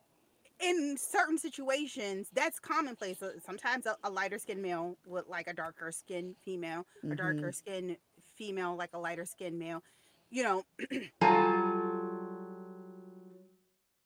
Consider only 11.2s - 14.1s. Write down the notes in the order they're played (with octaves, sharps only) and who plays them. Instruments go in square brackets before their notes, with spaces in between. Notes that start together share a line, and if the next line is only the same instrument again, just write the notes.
[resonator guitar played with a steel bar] F#3 G3 F4 A4 G#5 A#5